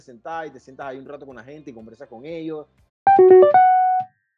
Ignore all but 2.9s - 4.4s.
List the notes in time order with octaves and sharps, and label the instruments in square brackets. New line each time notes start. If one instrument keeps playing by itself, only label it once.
[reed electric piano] G5
F#4
F#4
D5
F#5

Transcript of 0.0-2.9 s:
sentada y te sientas ahí un rato con la gente y conversas con ellos.